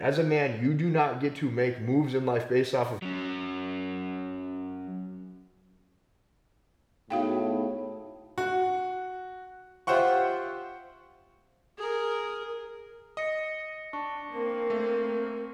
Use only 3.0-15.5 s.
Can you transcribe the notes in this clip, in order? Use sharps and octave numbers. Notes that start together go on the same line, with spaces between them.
F#3 C#4
A2 B3 D#4 F#4 G#4 F5 G5
F#4
F4 G4 C5 E5 F#5 C#6
G#4 A#4
D#5 A#6 C#7
D4 A5 C#6
A#3 C4 A#4
A3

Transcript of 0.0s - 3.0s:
As a man, you do not get to make moves in life based off of